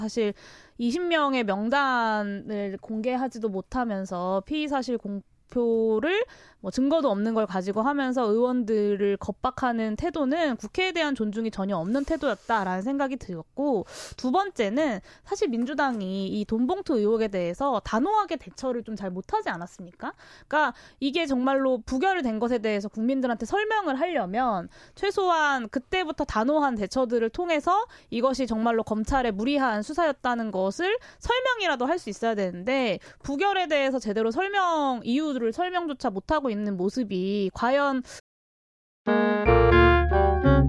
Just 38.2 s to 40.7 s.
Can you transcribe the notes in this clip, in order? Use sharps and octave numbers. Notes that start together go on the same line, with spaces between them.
G#3 A#3
B1 A#2 A#3 A4 D7
D2 F4 F5 G#6
G3 F#4 G5
C2 C#3 C4 C#4